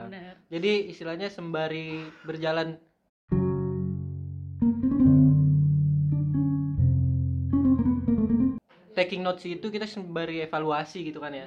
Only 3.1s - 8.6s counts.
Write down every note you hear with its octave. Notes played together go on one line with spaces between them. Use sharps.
F#2 C#3 F#3
A#3
C4
C#4
C4
F#2 D3
D4
C#4
F2 C3
C#4
C4
A#3
B3
A#3
A3
A#3
C4